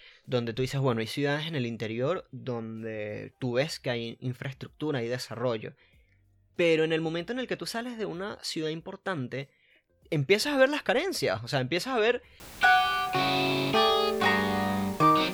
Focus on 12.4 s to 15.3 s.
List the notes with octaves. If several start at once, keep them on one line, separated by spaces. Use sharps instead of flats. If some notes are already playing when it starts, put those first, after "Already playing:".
G4 F#5 G#5 F#6
C#3 E4 F#4
A3 G4 G#4 D5
G2 F#4 G#4 A#5
D#3 D#4 D6
F#3 C4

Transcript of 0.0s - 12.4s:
donde tú dices, bueno, hay ciudades en el interior donde tú ves que hay infraestructura y desarrollo. Pero en el momento en el que tú sales de una ciudad importante, empiezas a ver las carencias, o sea, empiezas a ver